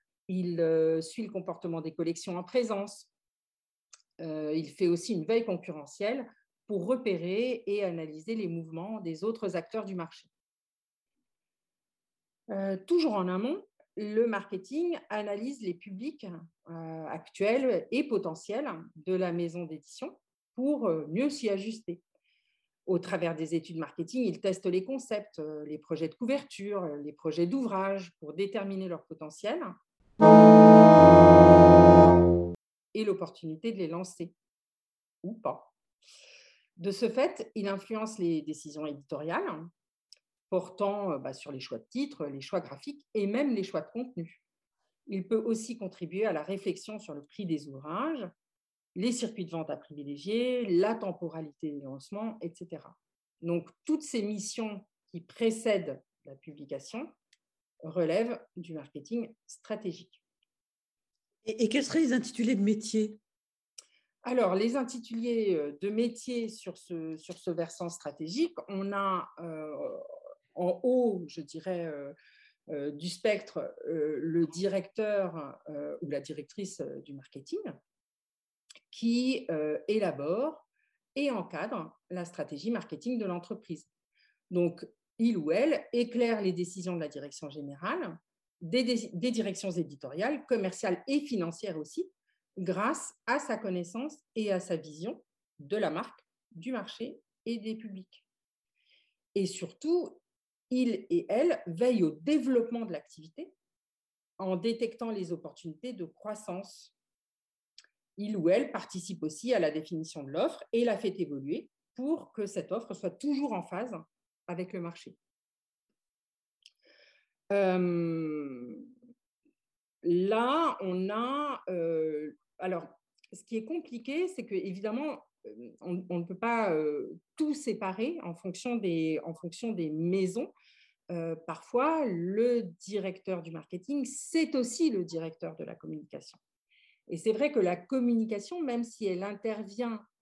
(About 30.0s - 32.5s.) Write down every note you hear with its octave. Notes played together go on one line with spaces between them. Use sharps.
E3 A3 D#4
F2